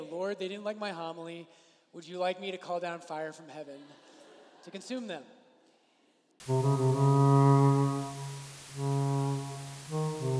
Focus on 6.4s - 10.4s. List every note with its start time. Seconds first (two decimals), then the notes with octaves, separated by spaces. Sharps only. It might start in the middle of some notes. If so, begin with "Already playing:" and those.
6.48 C3
6.62 C#3
6.77 C3
6.92 C#3
8.70 C#3
9.89 D#3
10.18 C3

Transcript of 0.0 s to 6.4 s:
Lord, they didn't like my homily. Would you like me to call down fire from heaven to consume them?